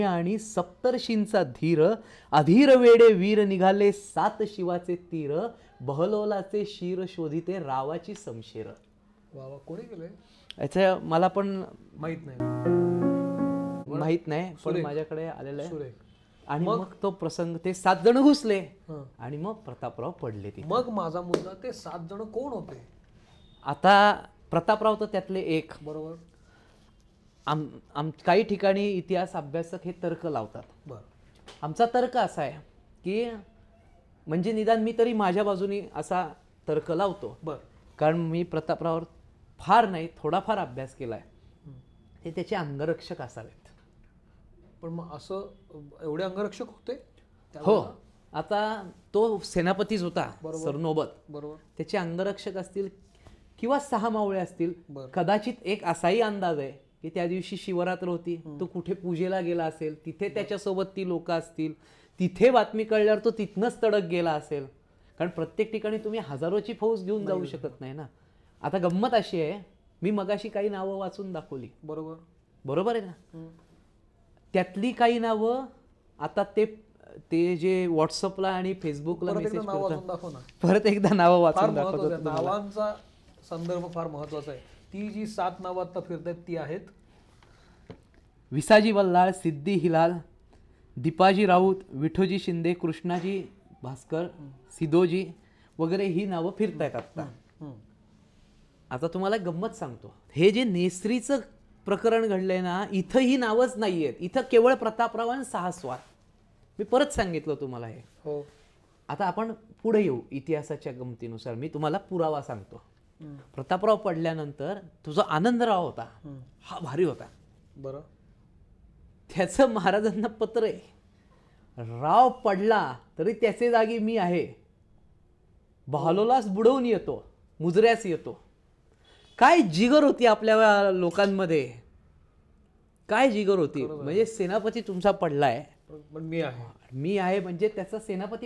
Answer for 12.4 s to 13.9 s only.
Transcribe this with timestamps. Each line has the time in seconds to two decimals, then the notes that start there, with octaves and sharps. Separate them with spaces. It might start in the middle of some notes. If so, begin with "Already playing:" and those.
Already playing: B2 D#4
12.65 F3
13.02 C#4
13.38 C#4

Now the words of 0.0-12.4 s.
आणि सप्तर्षींचा धीर. अधीर वेडे वीर निघाले सात शिवाचे तीर. बहलोलाचे शिर शोधिते रावाची समशेर. वा वा कोणी केलंय? याचं मला पण माहीत नाही.